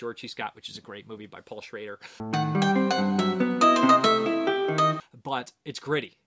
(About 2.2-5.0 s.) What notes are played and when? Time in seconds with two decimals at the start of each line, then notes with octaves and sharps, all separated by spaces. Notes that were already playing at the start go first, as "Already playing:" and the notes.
Already playing: A2
2.33 D#3 F#5
2.55 G3
2.62 G5
2.76 C4
2.91 F#5
2.98 G2
3.19 F#3 E5
3.40 B3
3.61 E4 D#5
3.76 C5
3.83 C3
3.89 D#5
4.04 A3 E5
4.26 E4
4.47 G4
4.68 D#3
4.78 D#5